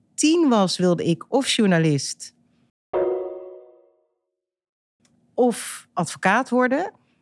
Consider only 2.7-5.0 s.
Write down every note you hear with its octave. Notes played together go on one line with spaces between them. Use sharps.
F4 F#4 A#4 B4 C#5 D#5